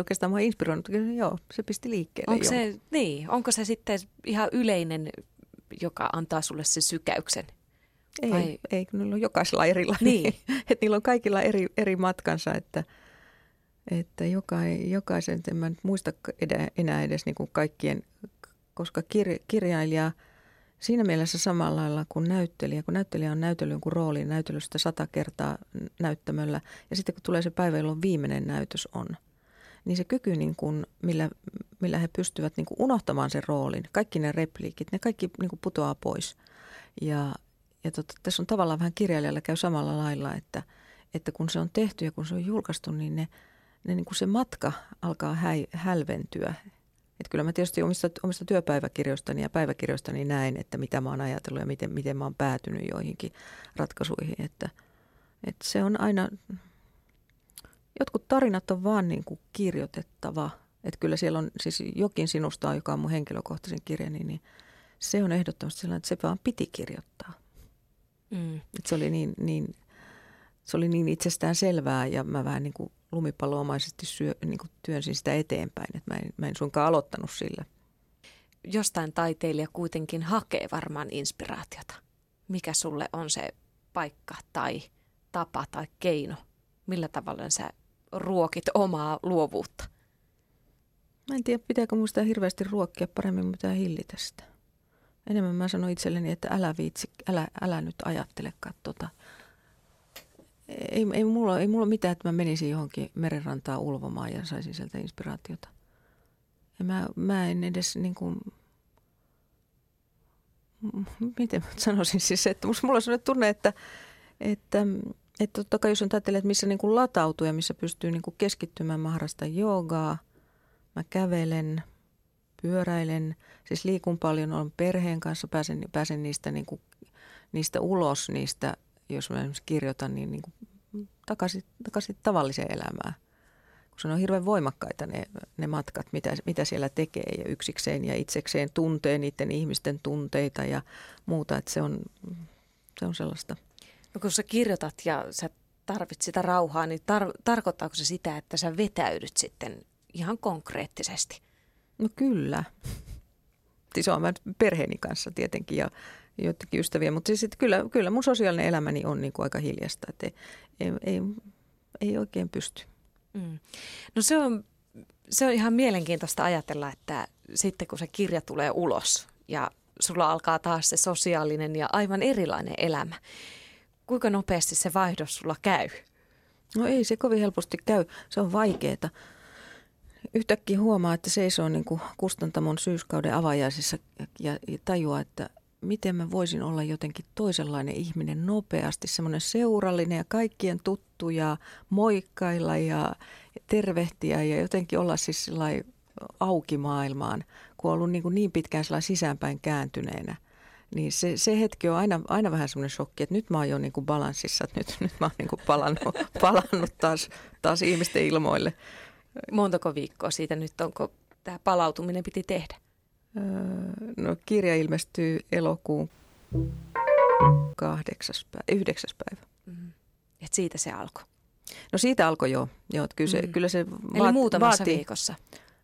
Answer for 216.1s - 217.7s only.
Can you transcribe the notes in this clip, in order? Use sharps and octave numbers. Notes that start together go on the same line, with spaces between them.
C2 C3 E3
A#4 C5
C5 D5
B4 C#5
A#4 C5
D#2 D3 B4 C#5